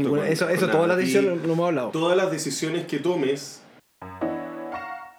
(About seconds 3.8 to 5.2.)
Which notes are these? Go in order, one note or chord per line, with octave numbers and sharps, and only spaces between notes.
F#2
E3 B3 D4 E4 C#5 D#5
F5 F#5 A#5 C#6 A#6 E7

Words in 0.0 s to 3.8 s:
ninguna. con- Eso, con eso nada. todas las Y decisiones lo hemos hablado. Todas las decisiones que tomes,